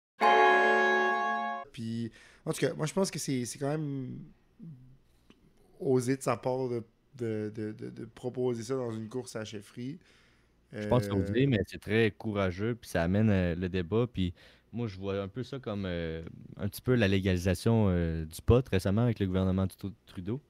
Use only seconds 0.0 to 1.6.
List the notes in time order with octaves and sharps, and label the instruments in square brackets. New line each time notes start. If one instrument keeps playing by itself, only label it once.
[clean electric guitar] A3 F#4 A4 [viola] C#5 [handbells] F5 G#5 C6